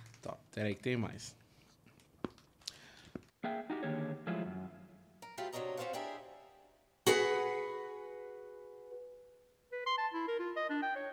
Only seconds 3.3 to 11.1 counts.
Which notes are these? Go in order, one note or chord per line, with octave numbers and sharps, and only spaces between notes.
A#3 G#4 E5 G5
D#4 F#4 G4
D3 D#3 A#3 G4 G#4 C#5
F3 F#3 G#3 A3 E4 F4
F#2
A#4
F#3 A3 B3 F4 G4 B4
C3 F#3 D4 C#5 D#5 A#5
C4 C#4 F4 C5 F5 F#5
D4 E4 G4 G#4 A#4 E5
F#4 G#4 B4 F#5
B4
C6
A5
E4
A#4
F4
D#5
D4
G5
C#5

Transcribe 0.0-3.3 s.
Tá, peraí que tem mais.